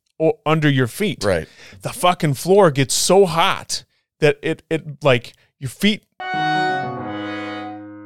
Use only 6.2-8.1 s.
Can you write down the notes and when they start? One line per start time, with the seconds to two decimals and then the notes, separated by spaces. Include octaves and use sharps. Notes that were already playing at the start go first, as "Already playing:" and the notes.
Already playing: F#4 D#5 F#5
6.33 D#3
6.55 F#3
6.69 C#3
6.83 B2
6.96 G#2 G#3 C#4 B4 F#5